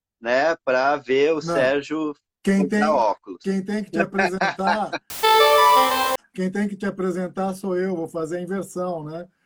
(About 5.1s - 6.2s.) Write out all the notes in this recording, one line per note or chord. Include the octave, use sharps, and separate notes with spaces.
A4
D5
B5
C4
C5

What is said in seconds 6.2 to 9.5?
quem tem que te apresentar sou eu, vou fazer a inversão, né?